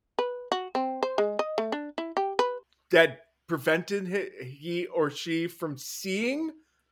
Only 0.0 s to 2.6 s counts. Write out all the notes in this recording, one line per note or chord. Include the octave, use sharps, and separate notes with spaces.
B4
F#4
C4
C5
G#3
D#5
A3
D4
E4
G4
B4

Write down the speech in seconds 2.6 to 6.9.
that prevented he, he or she from seeing